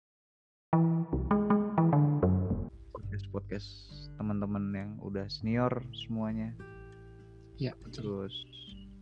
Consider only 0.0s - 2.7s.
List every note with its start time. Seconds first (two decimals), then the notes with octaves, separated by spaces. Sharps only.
0.73 E3
1.13 C2
1.31 G#3
1.50 G#3
1.78 E3
1.93 D3
2.23 F#2
2.50 E1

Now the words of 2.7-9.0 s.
Podcast podcast teman-teman yang udah senior semuanya. Ya betul terus